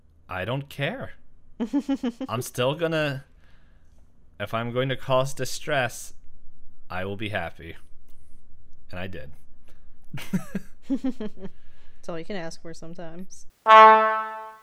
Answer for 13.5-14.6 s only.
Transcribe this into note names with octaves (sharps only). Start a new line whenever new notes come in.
A3